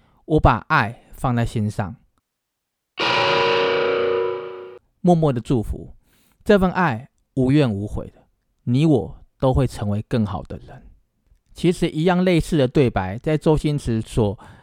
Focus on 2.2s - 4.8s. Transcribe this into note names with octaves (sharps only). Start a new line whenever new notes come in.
F#4 A#4 B4 C#5 A#5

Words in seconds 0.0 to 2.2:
我把爱放在心上，